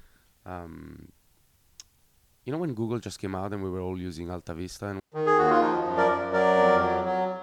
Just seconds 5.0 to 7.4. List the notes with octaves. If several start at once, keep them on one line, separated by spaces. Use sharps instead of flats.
D#3
G#4
D#2 F#4
F4
F3 D#4
F#2
A#4 D5
F#2
F#3 A#4 D5
F2
F#3
F#3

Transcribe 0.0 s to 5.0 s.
um, you know, when Google just came out and we were all using Alta Vista and